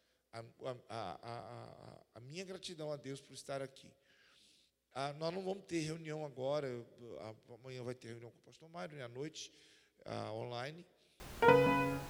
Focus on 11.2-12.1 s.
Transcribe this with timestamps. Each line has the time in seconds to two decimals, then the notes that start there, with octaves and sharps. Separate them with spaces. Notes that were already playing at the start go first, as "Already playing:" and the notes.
11.42 A#4
11.48 C#3 B4
11.66 C#3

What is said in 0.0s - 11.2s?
a, a, a, a minha gratidão a Deus por estar aqui. Ah, nós não vamos ter reunião agora, amanhã vai ter reunião com o pastor Mário, né, à noite, ah, online.